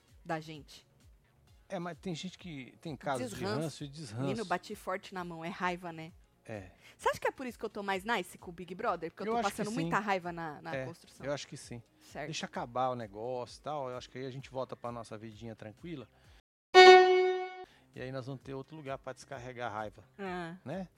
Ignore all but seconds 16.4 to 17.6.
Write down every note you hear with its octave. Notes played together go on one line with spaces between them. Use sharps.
F#4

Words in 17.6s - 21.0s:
E aí nós vamos ter outro lugar pra descarregar a raiva, Ah, né?